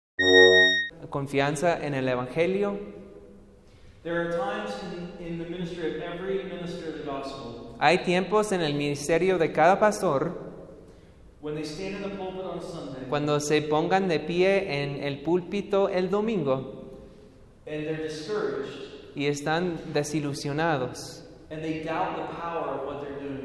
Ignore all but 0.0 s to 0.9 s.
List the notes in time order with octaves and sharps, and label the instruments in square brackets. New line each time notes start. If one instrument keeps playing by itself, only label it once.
[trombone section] F#2 [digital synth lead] A#6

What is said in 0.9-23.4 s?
confianza en el Evangelio. There are times in, in the ministry of every minister of the gospel Hay tiempos en el ministerio de cada pastor cuando se pongan de pie en el púlpito el domingo and they're discouraged y están desilusionados and they doubt the power of what they're doing